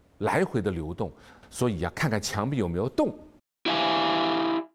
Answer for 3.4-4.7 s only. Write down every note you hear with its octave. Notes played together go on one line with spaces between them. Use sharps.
E4 G4 E5 F5 G#5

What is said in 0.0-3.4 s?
来回的流动，所以要看看墙壁有没有洞，